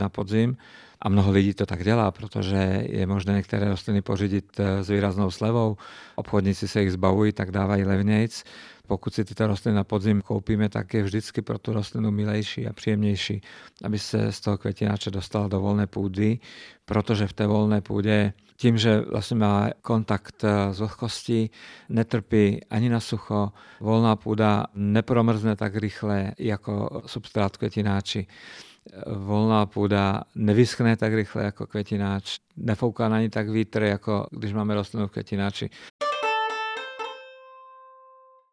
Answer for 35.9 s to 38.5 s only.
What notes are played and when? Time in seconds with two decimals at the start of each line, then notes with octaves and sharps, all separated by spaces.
36.01 D5
36.12 C5
36.23 A4
36.50 A4
36.77 C5
36.99 A4
37.04 C5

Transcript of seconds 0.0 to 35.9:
na podzim, a mnoho lidí to tak dělá, protože je možné některé rostliny pořídit s výraznou slevou, obchodníci se jich zbavují, tak dávají levnějc, pokud si tyto rostliny na podzim koupíme, tak je vždycky pro tu rostlinu milejší a příjemnější, aby se z toho květináče dostala do volné půdy, protože v té volné půdě tím, že vlastně má kontakt s vlhkostí, netrpí ani na sucho, volná půda nepromrzne tak rychle jako substrát květináči volná půda nevyschne tak rychle jako květináč, nefouká na ní tak vítr, jako když máme rostlinu v květináči.